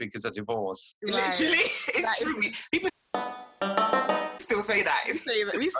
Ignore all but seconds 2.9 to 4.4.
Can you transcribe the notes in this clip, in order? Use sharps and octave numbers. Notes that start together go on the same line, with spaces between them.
B3
G3
A3
C4
B3 D#4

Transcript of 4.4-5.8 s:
still say that. We say that. We,